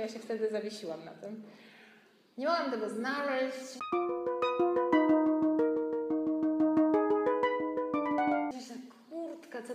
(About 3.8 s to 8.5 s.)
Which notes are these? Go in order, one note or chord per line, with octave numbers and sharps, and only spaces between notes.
D#6
F4 D6
B4
B4
B4 D#6
F4
B4
D#4 B5
D#4
D#4
D#4
A#4
A#4
A#4
D#4
D#4
D#4
D#4
D#4
G#4
G#4
B4
B4 B5
D#4
B4
D4 D6
B5
D4
F#5
D4 F5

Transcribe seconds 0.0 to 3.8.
ja się wtedy zawiesiłam na tym. Nie mogłam tego znaleźć,